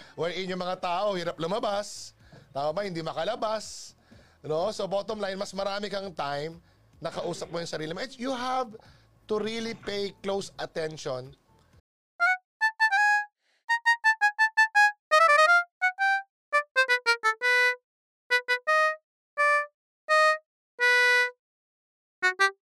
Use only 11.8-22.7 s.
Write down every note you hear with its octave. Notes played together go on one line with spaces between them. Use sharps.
F5
F#5
A5
A5
G5
G#5
A#5
A#5
A5
G#5
A5
A5
G#5
D#5
E5
D5
D#5
F5
F#5
G5
D5
C5
B4
A#4
A4
B4
B4
B4
D#5
D5
D#5
B4
F#4
G4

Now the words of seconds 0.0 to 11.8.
Wherein yung mga tao, hirap lumabas, tama ba, hindi makalabas. No? So bottom line, mas marami kang time na kausap mo yung sarili mo. And You have to really pay close attention